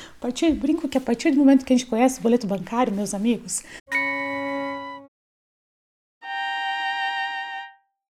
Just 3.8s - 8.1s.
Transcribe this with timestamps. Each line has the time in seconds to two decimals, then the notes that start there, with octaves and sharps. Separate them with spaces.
3.92 C#4 B5 A#6 C#7
6.27 G5 A#5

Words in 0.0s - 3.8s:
A partir, brinco que a partir do momento que a gente conhece o boleto bancário, meus amigos,